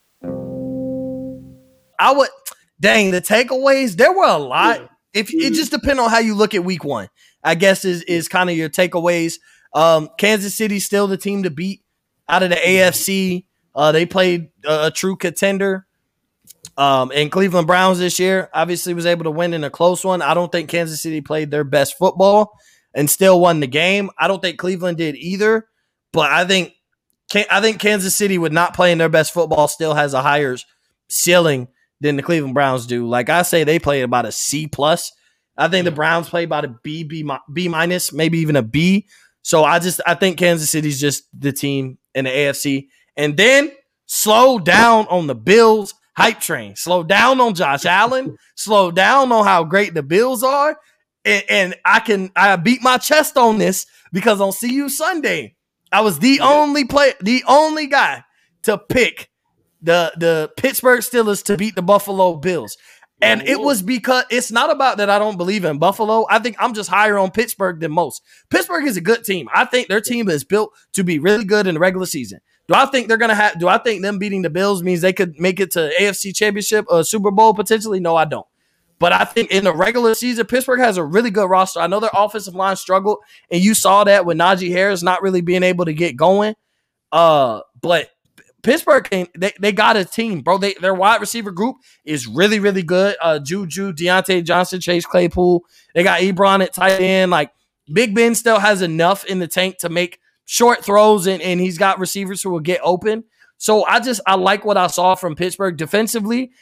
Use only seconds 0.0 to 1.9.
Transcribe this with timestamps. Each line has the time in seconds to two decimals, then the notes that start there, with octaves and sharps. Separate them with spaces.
0.24 C2 F2 C4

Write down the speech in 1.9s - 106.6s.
I would. Dang, the takeaways. There were a lot. Yeah. If it mm-hmm. just depends on how you look at week one, I guess is is kind of your takeaways. Um, Kansas City still the team to beat out of the AFC. Uh, they played a, a true contender. Um, and Cleveland Browns this year obviously was able to win in a close one. I don't think Kansas City played their best football and still won the game. I don't think Cleveland did either, but I think I think Kansas City would not playing their best football still has a higher ceiling than the Cleveland Browns do. Like I say, they played about a C plus. I think the Browns play about a B, B, B minus, maybe even a B. So I just I think Kansas City's just the team in the AFC. And then slow down on the Bills hype train. Slow down on Josh Allen. Slow down on how great the Bills are. And, and, I can I beat my chest on this because on See You Sunday, I was the only play, the only guy to pick the the Pittsburgh Steelers to beat the Buffalo Bills. And it was because it's not about that I don't believe in Buffalo. I think I'm just higher on Pittsburgh than most. Pittsburgh is a good team. I think their team is built to be really good in the regular season. Do I think they're gonna have? Do I think them beating the Bills means they could make it to AFC Championship or Super Bowl potentially? No, I don't. But I think in the regular season, Pittsburgh has a really good roster. I know their offensive line struggled, and you saw that with Najee Harris not really being able to get going. Uh, but Pittsburgh came, they, they got a team, bro. They their wide receiver group is really, really good. Uh Juju, Diontae Johnson, Chase Claypool. They got Ebron at tight end. Like Big Ben still has enough in the tank to make short throws and, and he's got receivers who will get open. So I just I like what I saw from Pittsburgh defensively.